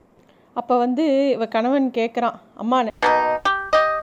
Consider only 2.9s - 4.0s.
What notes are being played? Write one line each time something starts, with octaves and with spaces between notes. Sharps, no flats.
B2 A#3 D#4
G4
G4 D#5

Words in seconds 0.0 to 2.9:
அப்போ வந்து இவ கணவன் கேட்குறான் அம்மா